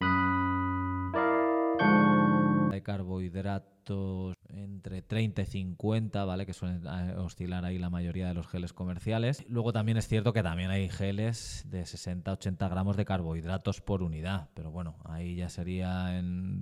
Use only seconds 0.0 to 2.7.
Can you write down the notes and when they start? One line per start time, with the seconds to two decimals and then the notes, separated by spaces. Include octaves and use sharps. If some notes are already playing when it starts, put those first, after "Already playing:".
0.01 F#2 B5 D#6 F#6
1.14 E4 A#4 D5 D#5 F5
1.79 G#2 D3 F3 D4 C#6 G6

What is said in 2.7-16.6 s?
de carbohidratos entre 30 y 50, ¿vale? Que suelen eh, oscilar ahí la mayoría de los geles comerciales. Luego también es cierto que también hay geles de 60-80 gramos de carbohidratos por unidad, pero bueno, ahí ya sería en